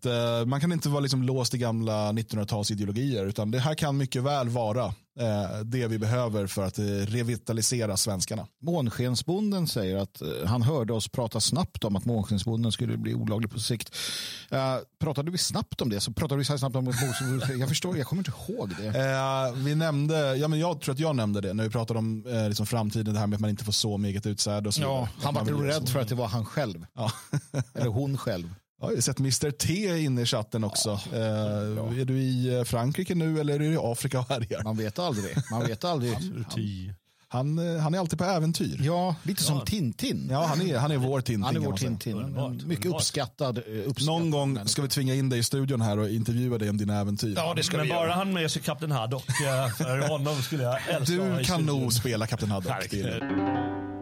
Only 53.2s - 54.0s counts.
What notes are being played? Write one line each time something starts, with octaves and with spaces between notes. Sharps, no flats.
C#3
G2
G3
C3
B3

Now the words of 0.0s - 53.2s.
Eh, Man kan inte vara liksom låst i gamla 1900-talsideologier, utan det här kan mycket väl vara eh, det vi behöver för att eh, revitalisera svenskarna. Månskensbonden säger att han hörde oss prata snabbt om att månskensbonden skulle bli olaglig på sikt. Pratade vi snabbt om det så pratade vi så här snabbt om Jag förstår, jag kommer inte ihåg det. Vi nämnde, ja, men jag tror att jag nämnde det när vi pratade om liksom framtiden, det här med att man inte får så med eget utsäde. Och så Ja, han var rädd för att det var han själv. Ja. Eller hon själv. Ja, jag har sett Mr T inne i chatten också. eh, är du i eh, Frankrike nu eller är du i Afrika och härjar? Man vet aldrig. Man vet aldrig. Han, eh, han är alltid på äventyr. Ja, lite som Tintin. Ja, han är, han är vår Tintin. Han är vår. Tintin. Underbart, Mycket underbart. uppskattad. eh, uppskattad Någon gång människa. ska vi tvinga in dig i studion här och intervjua dig om dina äventyr. Ja, det ska Men vi bara göra. han med sig Kapten Haddock. eh, För honom skulle jag älska Du kan nog spela Kapten Haddock.